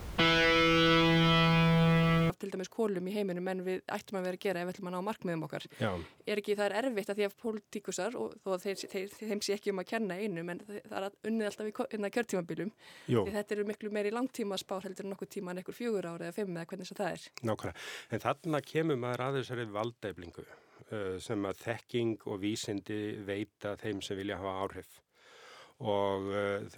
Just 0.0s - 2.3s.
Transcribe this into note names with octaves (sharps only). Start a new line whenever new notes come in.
E3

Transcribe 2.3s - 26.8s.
af til dæmis kólum í heiminum en við ættum að vera að gera ef við ætlum að ná markmiðum okkar. Já. Er ekki það er erfitt að því að pólitíkusar, og þó að þeir, þeir, þeim sé ekki um að kenna einum, en það er unnið alltaf í kjörtímabilum. Þetta eru miklu meiri langtíma spár heldur en nokkuð tíma en einhver fjögur ára eða fimm eða hvernig þess að það er. Nákvæmlega, en þarna kemur maður að þessari valdæflingu uh, sem að þekking og vísindi veita þeim sem vilja hafa áhrif. Og uh,